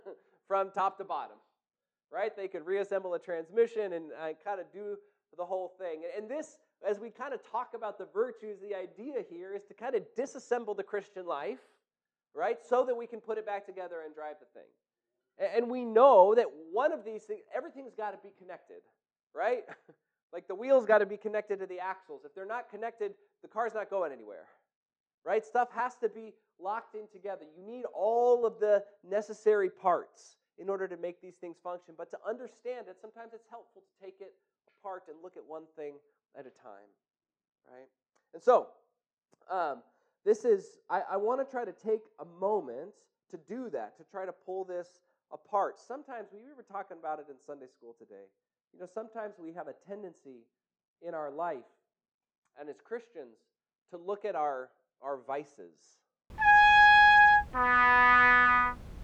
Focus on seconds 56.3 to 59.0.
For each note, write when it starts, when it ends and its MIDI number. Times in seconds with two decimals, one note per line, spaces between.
56.41 57.36 80
57.56 58.69 59